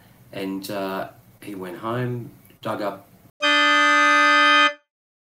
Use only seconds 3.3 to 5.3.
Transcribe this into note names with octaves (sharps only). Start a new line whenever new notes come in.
D4 D#6 G6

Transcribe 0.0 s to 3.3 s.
And uh, he went home, dug up